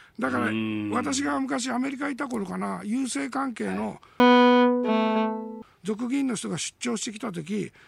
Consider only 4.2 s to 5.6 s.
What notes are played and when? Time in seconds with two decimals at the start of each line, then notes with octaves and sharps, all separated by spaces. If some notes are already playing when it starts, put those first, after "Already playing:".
Already playing: B3
4.85 A3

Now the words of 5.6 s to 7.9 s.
俗議員の人が出張してきたとき、